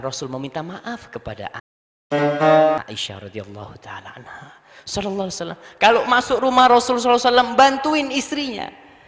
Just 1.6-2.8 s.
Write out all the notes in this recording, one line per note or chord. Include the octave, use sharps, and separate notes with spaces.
D3
D#3